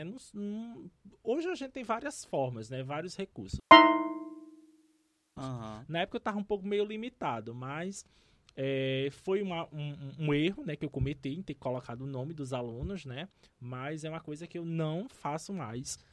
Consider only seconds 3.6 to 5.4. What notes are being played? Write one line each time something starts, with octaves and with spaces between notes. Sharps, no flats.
D#4 E4 E5 A#5 C6